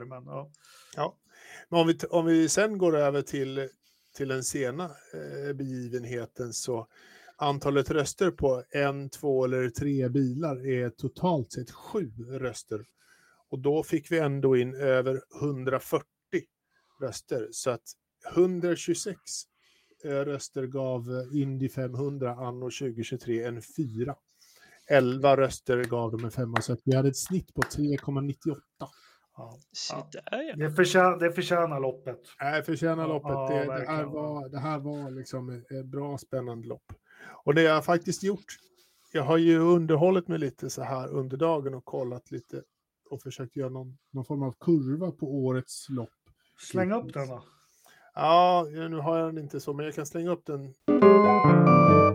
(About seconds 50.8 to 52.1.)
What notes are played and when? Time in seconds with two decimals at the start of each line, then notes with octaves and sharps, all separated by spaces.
50.88 B3 D4 G#4
51.02 F#3 G#3 G4 C#5 C6
51.24 B4 E5 F#5
51.44 D3 F3
51.67 D#2 A2 B3 D5 D6
51.86 G2 D#4 A4